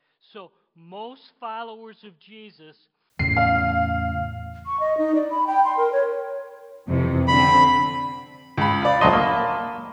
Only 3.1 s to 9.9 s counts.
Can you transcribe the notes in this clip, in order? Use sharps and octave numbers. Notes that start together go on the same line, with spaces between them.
E2 A2 C#3 C7
F5
C#6
D#5
D#4
D5
B5
G5
C6
A#4
C#5
F2 C3 E3
D3 C4 B5
C#2 B5
F4 D5
D2 F#3 D#5 A5 B5 C6
A#3